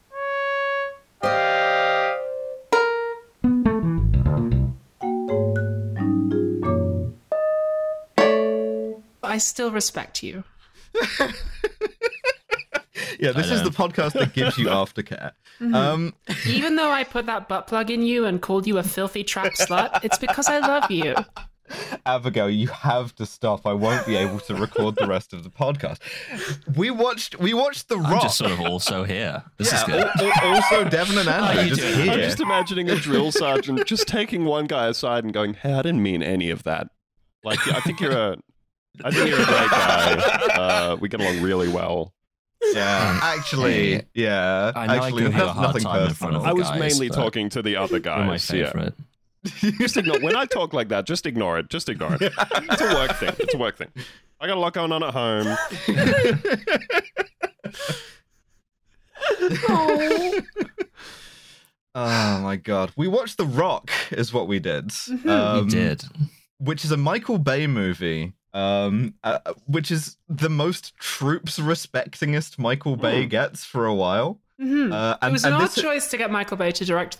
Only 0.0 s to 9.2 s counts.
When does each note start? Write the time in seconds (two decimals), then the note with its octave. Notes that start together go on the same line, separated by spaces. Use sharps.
0.13 C#5
1.23 G4 C5 D5 D#5 F5
2.72 A#4
3.44 B3
3.65 A3
3.83 E3
3.98 G#1
4.14 C2
4.25 D2
4.37 A#2
4.52 C2
5.01 A#3 F#4 F#5 G5
5.28 G#2 A3 G#4 C#5
5.56 F#6
5.96 F#3 G3 C#4 D#4
6.31 F4 G#4
6.62 F#2 A#2 E3 A#3 C#5 D6
7.32 D#5
8.18 A3 C#5 D5